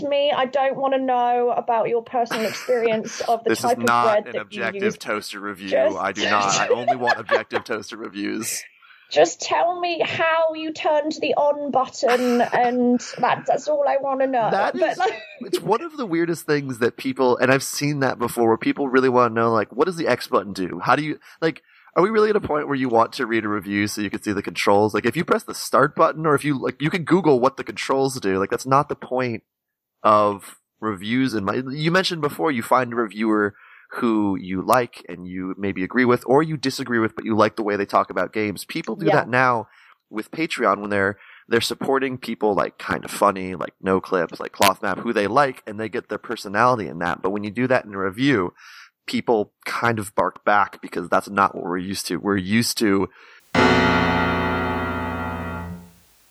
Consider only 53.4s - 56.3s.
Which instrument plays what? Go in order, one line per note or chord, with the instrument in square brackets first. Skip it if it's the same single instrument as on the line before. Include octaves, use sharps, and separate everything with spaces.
[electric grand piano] A#1 B2 [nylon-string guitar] F2